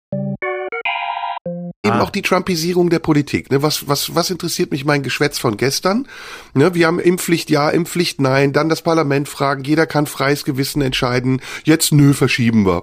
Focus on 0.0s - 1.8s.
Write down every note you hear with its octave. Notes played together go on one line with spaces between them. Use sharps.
C#3 G3
F#4 D5 F#5
A#4 F#5
F5 G5 G#5 A#5 B5
F3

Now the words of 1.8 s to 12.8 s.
eben auch die Trumpisierung der Politik. Ne? Was, was, was interessiert mich mein Geschwätz von gestern? Ne? Wir haben Impfpflicht ja, Impfpflicht nein, dann das Parlament fragen, jeder kann freies Gewissen entscheiden. Jetzt nö, verschieben wir.